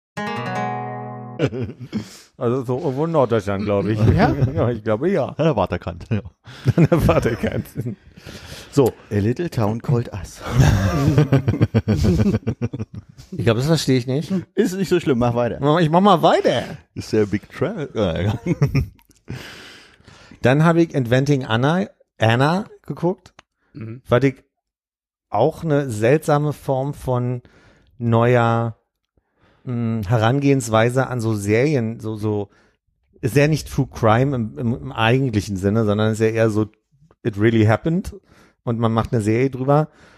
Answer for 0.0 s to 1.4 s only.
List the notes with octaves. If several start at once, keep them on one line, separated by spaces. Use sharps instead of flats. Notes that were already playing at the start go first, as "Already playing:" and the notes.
G#3
A#3
B2
F#3
G#3